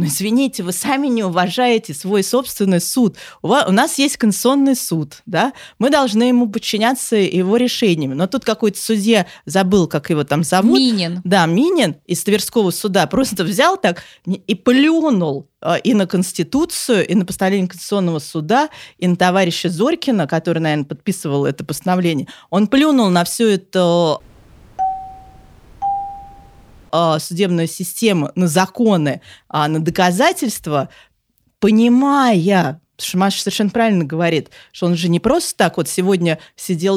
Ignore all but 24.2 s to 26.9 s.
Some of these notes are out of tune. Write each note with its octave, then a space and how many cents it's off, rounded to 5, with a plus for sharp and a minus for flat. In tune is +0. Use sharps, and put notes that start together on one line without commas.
G5 -45
G5 +25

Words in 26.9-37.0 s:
э, судебную систему, на законы, э, на доказательства, понимая, Потому что Маша совершенно правильно говорит, что он же не просто так вот сегодня сидел